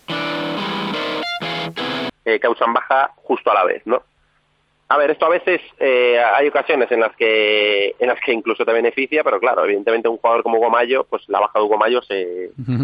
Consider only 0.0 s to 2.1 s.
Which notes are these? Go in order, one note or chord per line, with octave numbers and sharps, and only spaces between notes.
E3 D4
E3 G3 G#3
D#4 A#4 C5 D5 E5
F5
E3 G#4 D#5 F5
C3 B3 E4 G#4